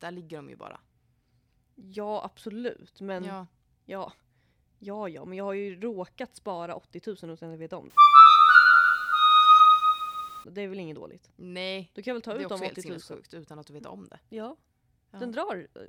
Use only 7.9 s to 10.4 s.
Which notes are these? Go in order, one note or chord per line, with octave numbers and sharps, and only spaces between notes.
D6
E6
D#6
F#6
F6
D#6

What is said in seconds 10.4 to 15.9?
det. Det är väl inget dåligt. Nej, Då kan väl ta det är ut de också 80 helt 000. sinnessjukt utan att du vet om det. Ja. Ja. Den drar,